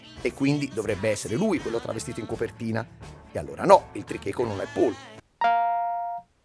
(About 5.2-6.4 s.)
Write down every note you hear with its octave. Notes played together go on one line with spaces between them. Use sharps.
F5 A#5